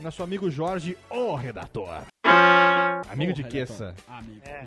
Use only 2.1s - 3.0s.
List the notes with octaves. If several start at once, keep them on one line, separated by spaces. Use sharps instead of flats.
F3 C#4